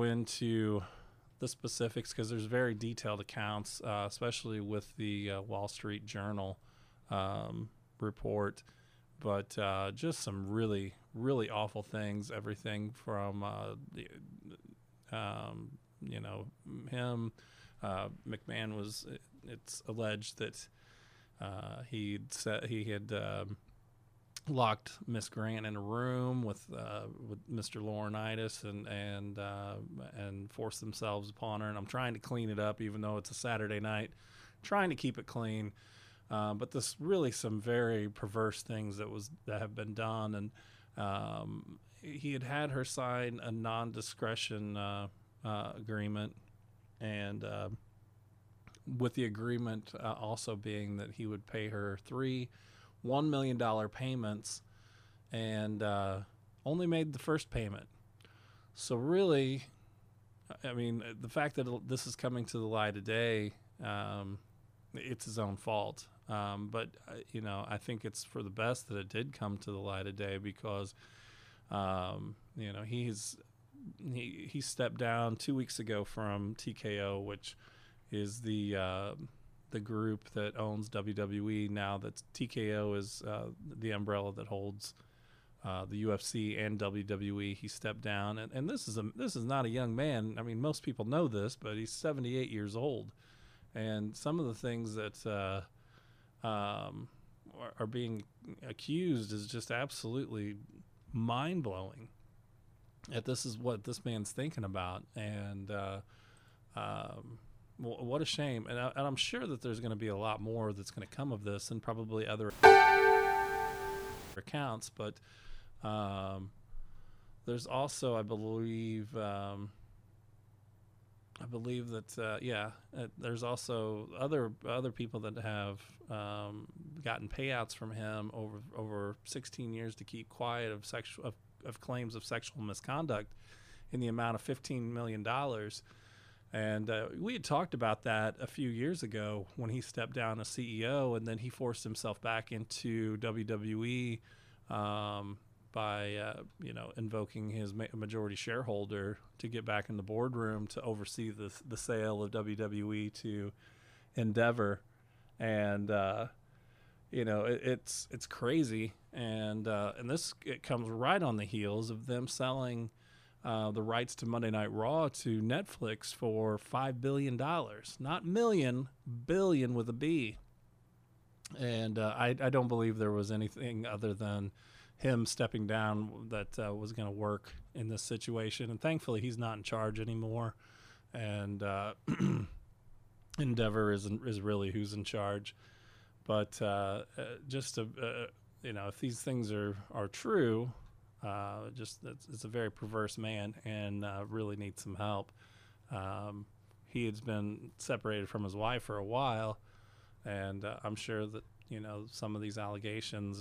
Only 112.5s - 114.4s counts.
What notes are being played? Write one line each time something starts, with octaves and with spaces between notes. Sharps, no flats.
G4 A4 F#5 G5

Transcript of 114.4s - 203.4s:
accounts. But um, there's also, I believe. Um, I believe that uh, yeah, uh, there's also other other people that have um, gotten payouts from him over over 16 years to keep quiet of sexual of, of claims of sexual misconduct in the amount of 15 million dollars. And uh, we had talked about that a few years ago when he stepped down as CEO, and then he forced himself back into WWE um, by uh, you know invoking his ma- majority shareholder to get back in the boardroom to oversee the the sale of WWE to Endeavor, and uh, you know it, it's it's crazy, and uh, and this it comes right on the heels of them selling. Uh, the rights to Monday Night Raw to Netflix for five billion dollars, not million, billion with a B. And uh, I, I don't believe there was anything other than him stepping down that uh, was going to work in this situation. And thankfully, he's not in charge anymore. And uh, Endeavor is is really who's in charge. But uh, uh, just uh, you know, if these things are are true, uh, just it's, it's a very perverse man and uh, really needs some help. Um, he has been separated from his wife for a while, and uh, I'm sure that you know some of these allegations